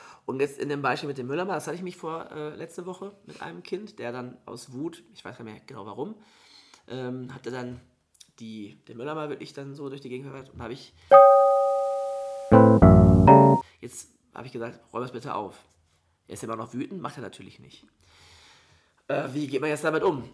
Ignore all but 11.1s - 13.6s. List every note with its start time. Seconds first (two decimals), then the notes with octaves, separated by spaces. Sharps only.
11.11 C#5 G5 D#6
12.52 A2 C4 B4
12.82 A1 F#2 E5
13.27 C#3 G3 A3 A#5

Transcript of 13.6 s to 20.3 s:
jetzt habe ich gesagt, räum es bitte auf. Er ist immer noch wütend, macht er natürlich nicht. Äh, wie geht man jetzt damit um?